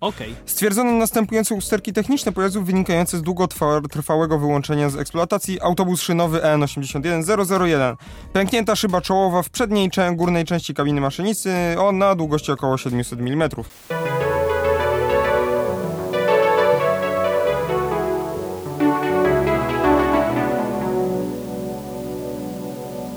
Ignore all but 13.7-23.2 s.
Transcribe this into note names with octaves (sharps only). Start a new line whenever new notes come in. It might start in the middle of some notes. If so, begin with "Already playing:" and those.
E3 B4 D5
C#3 G#4 B4
E2 A4 C#5
E2
C#3 G#4 B4
E2 A4 C#5
B2 B4 D5
B2 A4
B4
C#2 A4 C#5
B2 B4 D5
B2
B2
F#2
E3
F#2
F#2 B4 D5
E3 A4 C#5
F#2 A4 C#5
F#2 B4 D5
D3
C#5 E5
F#2
D3 C#5 E5
F#2
B4 D5
D3
C#2 G#4 B4
E3
F#4 A4
C#2
E3 E4 G#4
E3
E3
F#2
F#2
D3
D3 D4 F#4
D3
D4 F#4
F#2
C#2 E4 G#4
C#2
E4 G#4
B2
B2 E4 G#4
C#2 D4 F#4
C#2 D4 F#4
C#2 C#4 E4
B2
B3 D4
C#2
C#2 G#3
B2
F#3